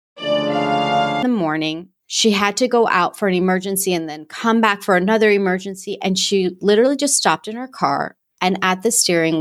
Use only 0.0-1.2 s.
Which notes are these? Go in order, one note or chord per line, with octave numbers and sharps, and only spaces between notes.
D2 C#3 F3 G#3 D4 D5
F5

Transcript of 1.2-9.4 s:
the morning, she had to go out for an emergency and then come back for another emergency. And she literally just stopped in her car and at the steering